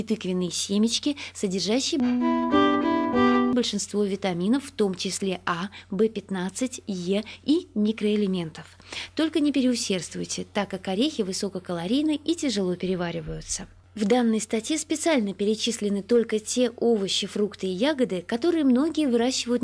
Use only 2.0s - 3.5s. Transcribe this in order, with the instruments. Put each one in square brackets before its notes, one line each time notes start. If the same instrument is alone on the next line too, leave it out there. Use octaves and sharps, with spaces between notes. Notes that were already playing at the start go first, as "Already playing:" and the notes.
Already playing: [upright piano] B3
[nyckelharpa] E4
[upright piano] D4 [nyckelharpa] G4
[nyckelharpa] E4
[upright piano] B3 [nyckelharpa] G4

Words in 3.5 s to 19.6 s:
большинство витаминов, в том числе А, В15, Е и микроэлементов. Только не переусердствуйте, так как орехи высококалорийны и тяжело перевариваются. В данной статье специально перечислены только те овощи, фрукты и ягоды, которые многие выращивают